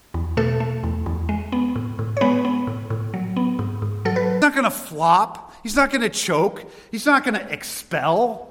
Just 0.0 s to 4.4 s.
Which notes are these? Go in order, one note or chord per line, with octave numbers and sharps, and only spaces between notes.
E2
B2 A3 A4
A3
E2
E2
G#3
B3
A2
A2
C#5
G#3 B3 B4
B3
A2
A2
F#3
B3
G#2
G#2
F#3 A4
B4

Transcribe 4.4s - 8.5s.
not going to flop. He's not going to choke. He's not going to expel,